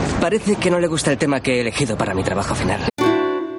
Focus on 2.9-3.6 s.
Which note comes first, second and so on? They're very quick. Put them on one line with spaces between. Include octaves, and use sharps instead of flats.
D4 F#4 C5 E4